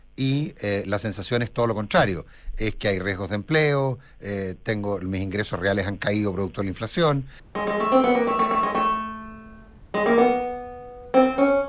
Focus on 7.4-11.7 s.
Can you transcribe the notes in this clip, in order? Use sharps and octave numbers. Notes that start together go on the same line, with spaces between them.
G#3
G#3
A3
C4
B3
A#3
A3
A3
A3
G#3
A3
G#3
A#3
B3
C4
C#4